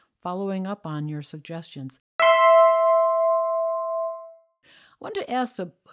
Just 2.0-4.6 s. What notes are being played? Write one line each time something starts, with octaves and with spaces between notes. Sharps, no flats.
E5 C6